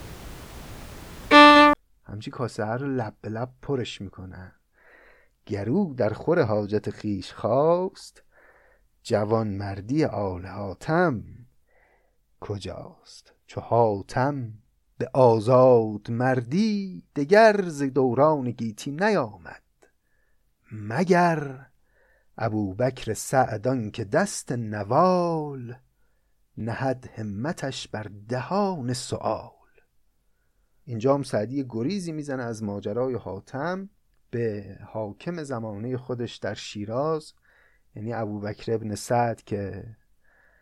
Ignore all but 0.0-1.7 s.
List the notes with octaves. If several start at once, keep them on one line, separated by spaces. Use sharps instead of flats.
D4